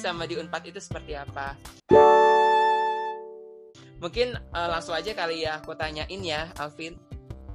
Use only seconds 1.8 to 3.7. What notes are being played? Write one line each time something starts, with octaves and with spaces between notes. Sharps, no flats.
F#4 A4 D5 A5